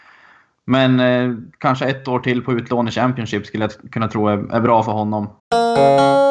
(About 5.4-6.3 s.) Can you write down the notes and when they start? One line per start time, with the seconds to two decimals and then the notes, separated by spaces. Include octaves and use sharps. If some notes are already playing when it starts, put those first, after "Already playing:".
5.52 A#3
5.76 C#3
5.98 C#4